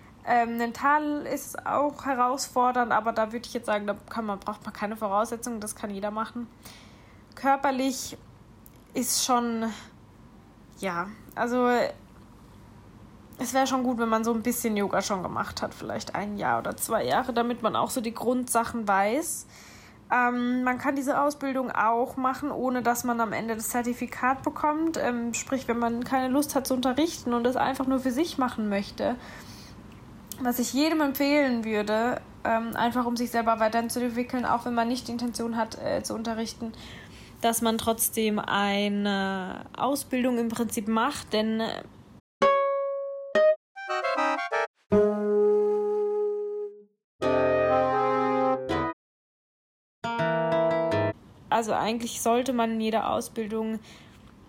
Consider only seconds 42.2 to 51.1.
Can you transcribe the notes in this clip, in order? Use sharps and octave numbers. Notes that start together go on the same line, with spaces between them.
C#5
D#5
G5
F#4 D#5 G5 E6 F#6
C5 C#5 E5 F5 C6
C#4 D#4 G5 B5 D#6 E6
F5 G5 C#6
A4 A#4 D5 E5 G5 G#5
G#3 G#4
F2 C3 D4 D#5
C4
G#4 C5
E2 D3 E4 B4 D#5
A#3
E3
E4
E4
G#2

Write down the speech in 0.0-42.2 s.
Ähm, mental ist auch herausfordernd, aber da würde ich jetzt sagen, da kann man, braucht man keine Voraussetzungen, das kann jeder machen. Körperlich ist schon, ja, also es wäre schon gut, wenn man so ein bisschen Yoga schon gemacht hat, vielleicht ein Jahr oder zwei Jahre, damit man auch so die Grundsachen weiß. Ähm, man kann diese Ausbildung auch machen, ohne dass man am Ende das Zertifikat bekommt. Ähm, sprich, wenn man keine Lust hat zu unterrichten und es einfach nur für sich machen möchte was ich jedem empfehlen würde, ähm, einfach um sich selber weiterzuentwickeln, auch wenn man nicht die Intention hat äh, zu unterrichten, dass man trotzdem eine Ausbildung im Prinzip macht, denn äh,